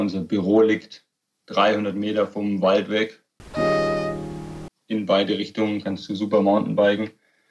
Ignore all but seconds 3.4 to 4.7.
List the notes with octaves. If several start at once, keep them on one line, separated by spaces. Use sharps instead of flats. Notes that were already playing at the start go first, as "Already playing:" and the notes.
D#3 G3 C#4 F4 G#4 D#5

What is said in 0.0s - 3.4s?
Unser Büro liegt 300 Meter vom Wald weg.